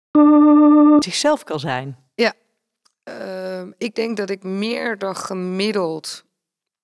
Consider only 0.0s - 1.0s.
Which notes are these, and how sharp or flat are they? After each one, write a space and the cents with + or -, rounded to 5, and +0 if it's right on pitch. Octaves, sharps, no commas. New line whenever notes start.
D4 +25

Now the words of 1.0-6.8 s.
zichzelf kan zijn? Ja, uh, ik denk dat ik meer dan gemiddeld.